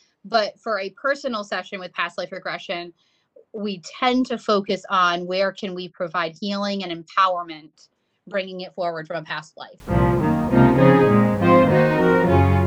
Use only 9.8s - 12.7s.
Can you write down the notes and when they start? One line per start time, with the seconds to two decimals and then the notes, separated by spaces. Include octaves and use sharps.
9.89 C2 A#2 F3
10.18 F#2 D#3 A#3
10.49 C#2 C3 F3 A#3 D#4
10.78 C#3 F3 C4 D#4 G#4
11.07 A#2 G#3 C4
11.38 G#2 F3 C4 F4 C5
11.67 D#3 A#3 D#4 F#4 C5
11.97 F3 C4 F#4 A#4
12.27 F#2 C#3 F#3 C#4 F4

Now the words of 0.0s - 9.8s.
But for a personal session with past life regression, we tend to focus on where can we provide healing and empowerment, bringing it forward from a past life.